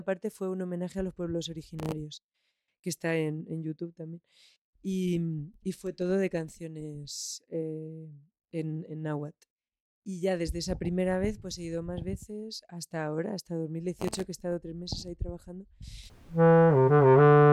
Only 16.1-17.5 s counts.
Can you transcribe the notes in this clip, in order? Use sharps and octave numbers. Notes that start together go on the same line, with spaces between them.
E3
C3
D3
C3
D3